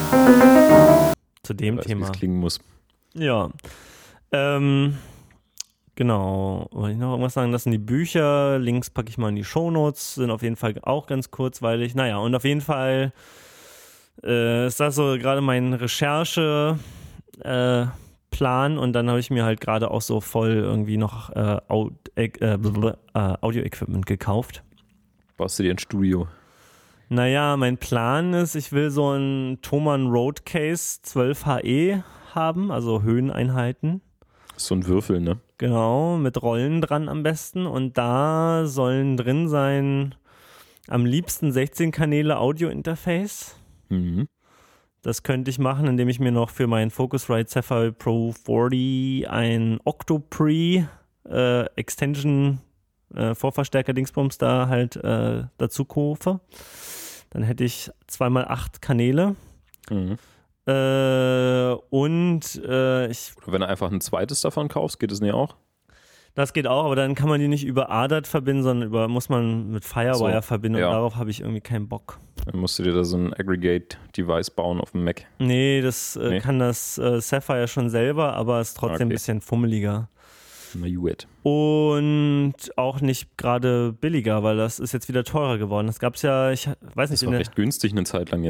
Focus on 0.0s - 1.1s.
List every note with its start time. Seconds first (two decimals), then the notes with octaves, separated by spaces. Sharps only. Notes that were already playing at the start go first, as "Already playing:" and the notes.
Already playing: D#2 D3
0.12 C4
0.27 B3
0.41 C4
0.55 D#4
0.69 D#2 D3 F#3 D#4
0.88 E4